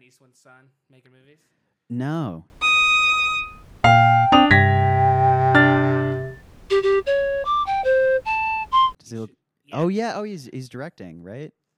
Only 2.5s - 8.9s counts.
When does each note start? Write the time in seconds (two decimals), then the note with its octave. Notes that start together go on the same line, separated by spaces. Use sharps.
2.61 D#6
3.84 A#2 F5 G5
4.32 C4 D4 D#6 F7
4.51 G2 C3 G5 G#6 A#6 B6
5.55 D4 F6 A6
6.70 G4
6.83 G4
7.06 C#5
7.45 D6
7.66 G5
7.84 C5
8.25 A5
8.72 C6